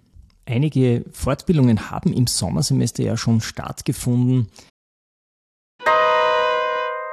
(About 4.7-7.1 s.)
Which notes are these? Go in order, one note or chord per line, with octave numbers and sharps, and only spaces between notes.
B4 C5 D#5 A#5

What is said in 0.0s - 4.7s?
Einige Fortbildungen haben im Sommersemester ja schon stattgefunden.